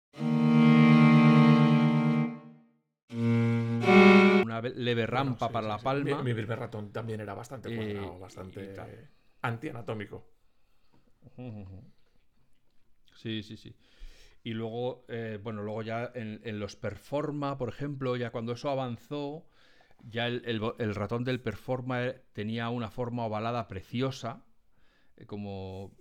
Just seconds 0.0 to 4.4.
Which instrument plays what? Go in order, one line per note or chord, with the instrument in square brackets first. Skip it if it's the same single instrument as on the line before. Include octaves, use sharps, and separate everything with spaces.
[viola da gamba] D3 D#3 A#3
A#2
G3 G#3 F#4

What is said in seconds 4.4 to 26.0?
una leve rampa para la palma. Mi, primer ratón también era bastante cuadrado, bastante antianatómico. Sí, sí, sí. Y luego, eh, bueno, luego ya en, los Performa, por ejemplo, ya cuando eso avanzó, ya el, ratón del Performa tenía una forma ovalada preciosa, eh, como,